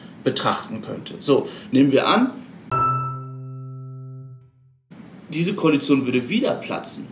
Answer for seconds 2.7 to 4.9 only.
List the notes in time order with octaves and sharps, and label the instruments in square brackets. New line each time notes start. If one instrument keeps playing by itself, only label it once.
[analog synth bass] C3 [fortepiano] E6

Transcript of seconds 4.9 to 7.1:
diese Koalition würde wieder platzen.